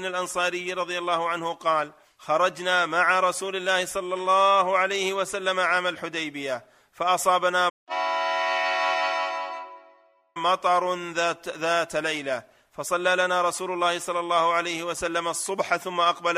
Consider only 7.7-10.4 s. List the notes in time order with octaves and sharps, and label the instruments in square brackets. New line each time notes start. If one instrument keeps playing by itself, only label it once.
[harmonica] C#4 E4 F#4